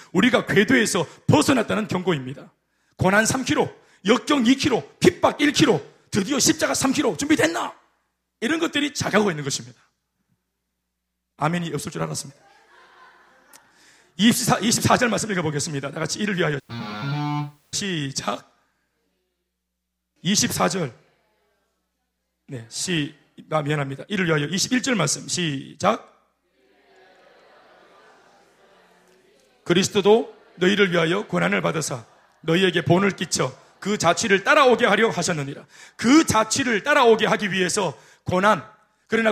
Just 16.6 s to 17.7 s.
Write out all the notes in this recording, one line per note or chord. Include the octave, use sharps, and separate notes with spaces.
A#2
G#2
G#2
C#3
D3